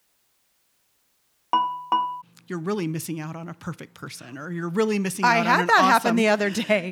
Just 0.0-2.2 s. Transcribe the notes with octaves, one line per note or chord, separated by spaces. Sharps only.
B5
B5